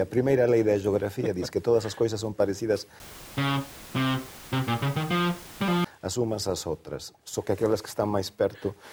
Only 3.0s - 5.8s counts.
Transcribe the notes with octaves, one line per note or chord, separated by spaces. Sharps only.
C#3
C3
C3
A#2
C#3
D#3
F3
G3
F3